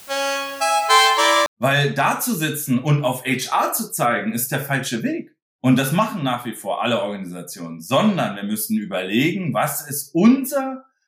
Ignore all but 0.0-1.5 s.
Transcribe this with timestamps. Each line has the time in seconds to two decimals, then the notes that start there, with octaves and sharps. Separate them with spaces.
0.09 C#4
0.61 E5 G#5
0.89 A4 G5 C6
1.18 E4 D5 A#5